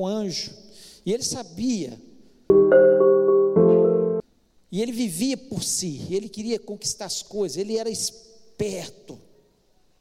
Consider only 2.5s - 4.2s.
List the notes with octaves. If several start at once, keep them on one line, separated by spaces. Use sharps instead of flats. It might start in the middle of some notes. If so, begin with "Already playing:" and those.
Already playing: D#3 G3 G4
C5
G4
G4
F3 A3 G4
A#4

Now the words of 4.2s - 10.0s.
e ele vivia por si, ele queria conquistar as coisas, ele era esperto.